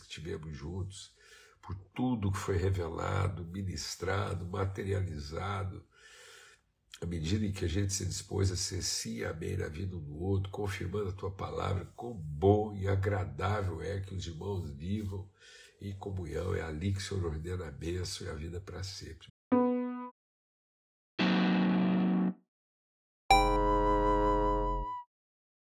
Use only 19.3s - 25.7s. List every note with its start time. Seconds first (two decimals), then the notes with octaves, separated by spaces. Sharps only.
19.52 B3
21.19 F#3 A#3 C4 D#4 F#4
23.31 F1 G#2 G5 B5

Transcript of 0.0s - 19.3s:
que tivemos juntos, por tudo que foi revelado, ministrado, materializado à medida em que a gente se dispôs a ser sim e amém na vida um do outro, confirmando a tua palavra, quão bom e agradável é que os irmãos vivam em comunhão, é ali que o Senhor ordena a bênção e a vida para sempre.